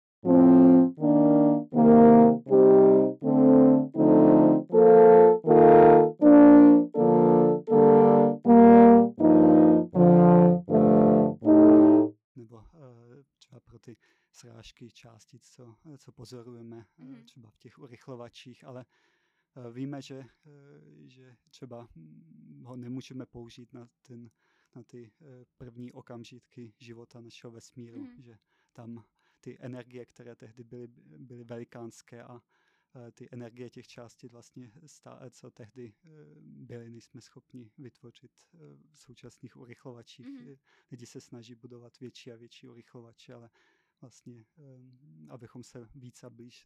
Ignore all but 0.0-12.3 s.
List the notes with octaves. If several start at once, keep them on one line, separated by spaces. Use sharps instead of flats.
A2 F3 C4
D#3 A#3 D4
C3 D#3 A#3
C3 G3 C4 D#4 G4
D3 A3 C4
D3 F3 A3 C4 D#4
F3 A#3 F4 A4
D#3 A#3 F4 A4
F3 A#3 D4
D3 F3 A#3 D4 A4
D3 G3 A#3 D4 A4
A#2 G3 A#3
G2 F3 A#3 D#4
F2 D3 F3
G2 D3 F3 A3
A2 A3 D#4 G4